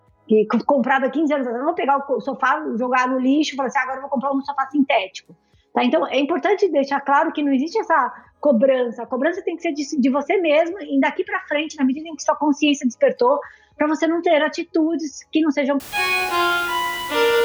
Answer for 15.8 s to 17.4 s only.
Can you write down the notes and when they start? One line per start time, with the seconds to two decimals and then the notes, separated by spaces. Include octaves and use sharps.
15.93 F#4 G#5
16.30 F4
16.68 B5
17.10 D4 A#4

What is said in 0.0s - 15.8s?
que comprado há 15 anos atrás, não vou pegar o sofá, jogar no lixo e falar assim, ah, agora eu vou comprar um sofá sintético. Tá? Então, é importante deixar claro que não existe essa cobrança. A cobrança tem que ser de, de você mesmo e daqui para frente, na medida em que sua consciência despertou, para você não ter atitudes que não sejam